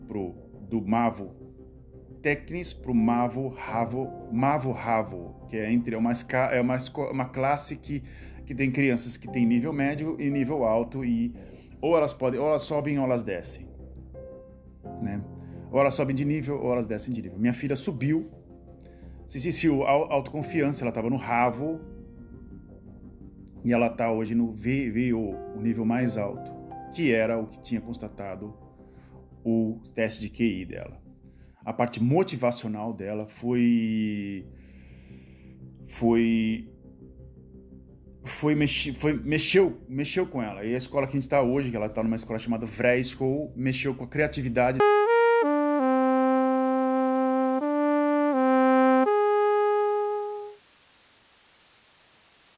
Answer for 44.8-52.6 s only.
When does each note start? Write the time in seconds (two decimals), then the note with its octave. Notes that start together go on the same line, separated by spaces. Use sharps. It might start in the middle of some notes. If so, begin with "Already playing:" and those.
Already playing: G#4
45.07 A#4
45.43 D4
45.79 C4
47.61 D4
48.33 C4
49.06 G#4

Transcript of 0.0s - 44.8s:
pro, do Mavo Technis para o Mavo Ravo, Mavo Ravo, que é entre é uma, é uma, uma classe que, que tem crianças que tem nível médio e nível alto e ou elas podem ou elas sobem ou elas descem, né? Ou elas sobem de nível ou elas descem de nível. Minha filha subiu, se sentiu autoconfiança, ela estava no Ravo e ela está hoje no VVO, o nível mais alto, que era o que tinha constatado o teste de QI dela. A parte motivacional dela foi foi foi, mexi, foi mexeu, mexeu com ela. E a escola que a gente está hoje, que ela está numa escola chamada Vrijschool, mexeu com a criatividade